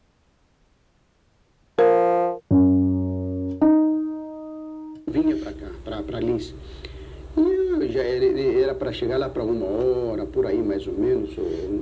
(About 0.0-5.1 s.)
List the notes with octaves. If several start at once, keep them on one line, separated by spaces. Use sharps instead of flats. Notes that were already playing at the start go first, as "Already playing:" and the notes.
F3 A#4
F#2
D#4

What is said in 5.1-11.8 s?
vinha para cá, para Lins. E já era para chegar lá para uma hora, por aí mais ou menos,